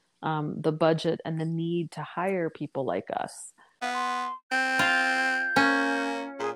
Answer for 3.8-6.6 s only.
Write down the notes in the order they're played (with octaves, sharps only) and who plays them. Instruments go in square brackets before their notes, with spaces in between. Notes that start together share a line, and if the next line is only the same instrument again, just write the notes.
[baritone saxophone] B3 [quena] F5
[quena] C6
[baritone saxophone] C4 [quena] G6
[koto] F4
[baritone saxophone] A#3 [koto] C#4
[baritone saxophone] A#2 [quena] G#4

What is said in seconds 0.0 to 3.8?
um, the budget and the need to hire people like us